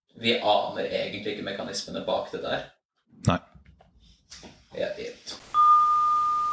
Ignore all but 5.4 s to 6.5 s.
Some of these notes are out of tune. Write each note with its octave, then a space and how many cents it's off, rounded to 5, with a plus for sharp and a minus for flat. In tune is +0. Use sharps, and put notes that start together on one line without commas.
D#6 -45